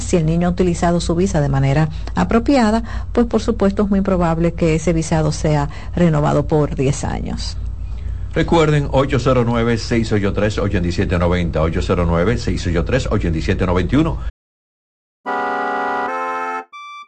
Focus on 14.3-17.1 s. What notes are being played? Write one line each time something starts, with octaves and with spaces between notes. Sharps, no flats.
G#3 B3 C#4 G4 B5
C4 F4 A4 C5
D6